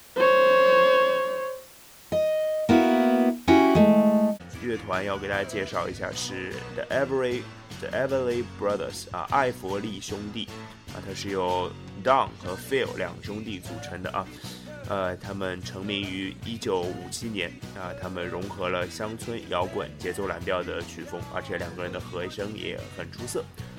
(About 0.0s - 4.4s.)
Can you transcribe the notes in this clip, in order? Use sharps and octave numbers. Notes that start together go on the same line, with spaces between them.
C5 C#5
D#5
A#3 B3 E4 F#4
C#4 E4 F#4 G4
G#3 A3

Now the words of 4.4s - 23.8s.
乐团要给大家介绍一下是 The Everly The Everly Brothers 啊，艾弗利兄弟 啊，它是由 Don 和 Phil 两兄弟组成的啊。呃，他们成名于1957年啊，他们融合了乡村摇滚节奏蓝调的曲风，而且两个人的和声也很出色。